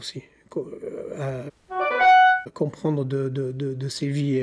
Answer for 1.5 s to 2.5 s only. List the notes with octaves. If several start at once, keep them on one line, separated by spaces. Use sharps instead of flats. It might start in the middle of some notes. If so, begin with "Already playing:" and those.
F#4
D5
B4
F#5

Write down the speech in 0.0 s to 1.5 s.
aussi, euh,